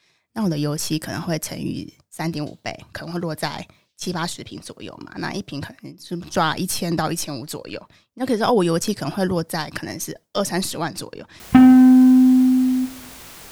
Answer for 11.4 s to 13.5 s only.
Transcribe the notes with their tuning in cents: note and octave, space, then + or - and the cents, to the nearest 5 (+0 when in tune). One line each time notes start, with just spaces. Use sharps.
C4 -35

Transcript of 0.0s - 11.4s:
那我的油漆可能会乘以三点五倍，可能会落在。七八十瓶左右嘛，那一瓶可能是抓一千到一千五左右。那可是哦，我油漆可能会落在可能是二三十万左右。